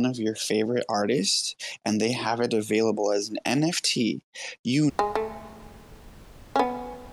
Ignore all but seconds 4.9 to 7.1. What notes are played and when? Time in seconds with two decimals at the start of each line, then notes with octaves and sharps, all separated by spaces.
4.99 G#3
5.15 A3
6.56 C#4
6.59 B3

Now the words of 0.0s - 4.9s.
of your favorite artists and they have it available as an nft you